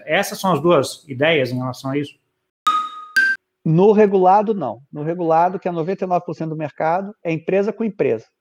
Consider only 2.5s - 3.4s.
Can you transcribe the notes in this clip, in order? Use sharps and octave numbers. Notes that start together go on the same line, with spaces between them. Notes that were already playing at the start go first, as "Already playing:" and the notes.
D#6
G6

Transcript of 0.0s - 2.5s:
Essas são as duas ideias em relação a isso?